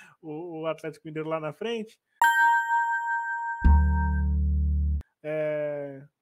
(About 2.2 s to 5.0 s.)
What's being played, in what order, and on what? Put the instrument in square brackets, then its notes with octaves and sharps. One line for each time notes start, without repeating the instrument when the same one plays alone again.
[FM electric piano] A#5 G6
[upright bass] D2 F#3